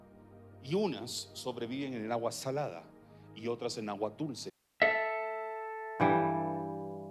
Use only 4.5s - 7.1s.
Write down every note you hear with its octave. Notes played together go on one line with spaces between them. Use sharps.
A4 E5
G2 E3 G3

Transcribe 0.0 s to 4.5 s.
Y unas sobreviven en el agua salada y otras en agua dulce.